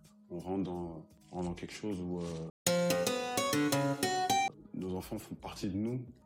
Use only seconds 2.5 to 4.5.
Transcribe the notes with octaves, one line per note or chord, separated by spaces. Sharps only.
F3
F2
B3
C#5
D3
C#3
F#4
G5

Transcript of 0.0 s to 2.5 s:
On rentre dans, on rentre dans quelque chose où euh,